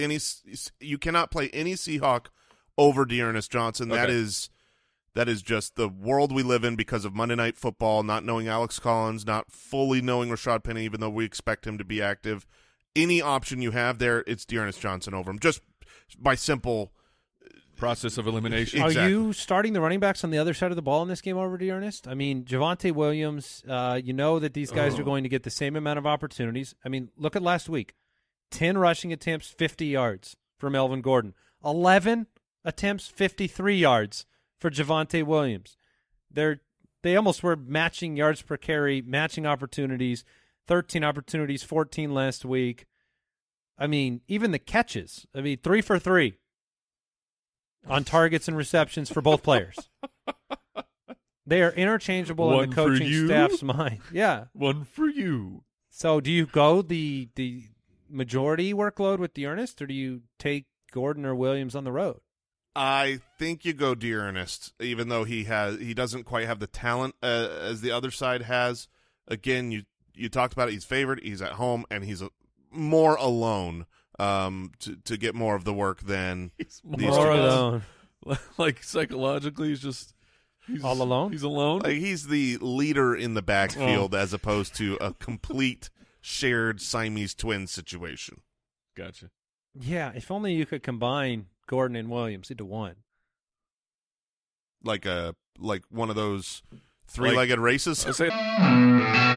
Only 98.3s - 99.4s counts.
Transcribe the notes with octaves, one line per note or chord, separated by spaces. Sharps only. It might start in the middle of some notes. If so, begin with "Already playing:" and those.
Already playing: A3
B2
A2
B2